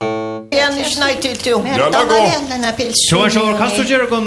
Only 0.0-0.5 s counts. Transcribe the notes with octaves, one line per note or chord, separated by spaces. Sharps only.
A2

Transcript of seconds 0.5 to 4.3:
en snäj til to. Ja, då går. Så så kan du göra kon